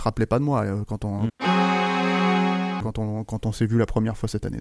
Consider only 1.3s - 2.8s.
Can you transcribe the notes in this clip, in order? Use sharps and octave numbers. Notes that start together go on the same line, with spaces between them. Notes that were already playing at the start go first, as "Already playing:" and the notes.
F#3 C4 F#4 G#4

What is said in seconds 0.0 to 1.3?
se rappelait pas de moi quand on Mm.